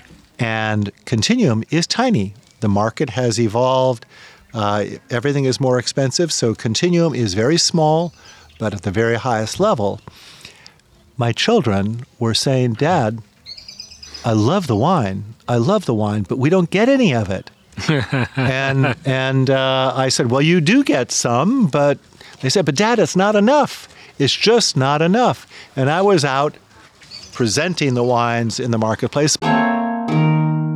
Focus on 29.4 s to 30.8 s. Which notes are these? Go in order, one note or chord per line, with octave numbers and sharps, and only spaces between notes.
A3 A#3 C4 C#5
D#3 A#4